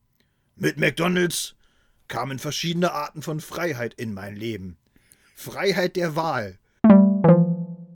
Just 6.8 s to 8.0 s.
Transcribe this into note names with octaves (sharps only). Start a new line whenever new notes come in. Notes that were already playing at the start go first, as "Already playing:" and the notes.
A3
G3
E3
F3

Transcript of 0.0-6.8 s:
Mit McDonalds kamen verschiedene Arten von Freiheit in mein Leben. Freiheit der Wahl.